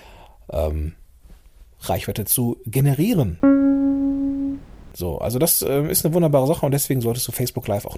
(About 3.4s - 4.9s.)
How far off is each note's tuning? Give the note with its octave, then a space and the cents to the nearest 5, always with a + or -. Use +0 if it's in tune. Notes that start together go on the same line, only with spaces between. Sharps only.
C#4 -5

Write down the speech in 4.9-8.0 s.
So, also das äh, ist eine wunderbare Sache und deswegen solltest du Facebook Live auch